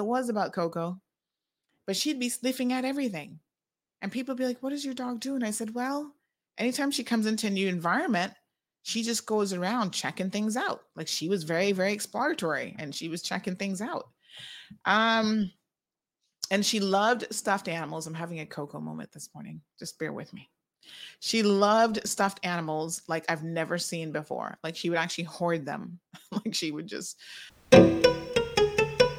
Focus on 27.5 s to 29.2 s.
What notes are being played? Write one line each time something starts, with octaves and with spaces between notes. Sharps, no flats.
A2 F#3 B3 C5
B4
A#4
G#4
A4
B4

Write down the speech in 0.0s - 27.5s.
it was about Coco, but she'd be sniffing at everything. And people would be like, What does your dog do? And I said, Well, anytime she comes into a new environment, she just goes around checking things out. Like she was very, very exploratory and she was checking things out. Um, and she loved stuffed animals. I'm having a Coco moment this morning. Just bear with me. She loved stuffed animals like I've never seen before. Like she would actually hoard them. like she would just,